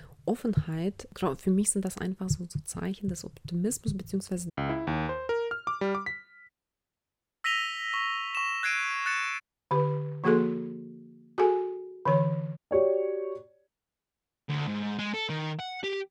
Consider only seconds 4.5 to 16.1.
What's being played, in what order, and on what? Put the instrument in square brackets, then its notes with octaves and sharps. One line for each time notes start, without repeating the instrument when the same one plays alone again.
[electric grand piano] C#2
E4
D#2
C5
A#4
F6
D6
G3
D6
B6
[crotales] E6 A#6 B6 D#7 F7 G7
C#6
C#6 E7
F#6 G#6 C7 D7 D#7
F#6 A6 C#7 E7
[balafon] D3 G4 B4
F3 A#3 F#4 G#4 A4 C6
F#4 G#4 A4 G#5
D3 E3 C#5
[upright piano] F#4 G4 C#5 D5
[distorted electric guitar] D2
G#2
G#3
A4
D#3
F#5
G4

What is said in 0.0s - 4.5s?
Offenheit, für mich sind das einfach so, so Zeichen des Optimismus bzw.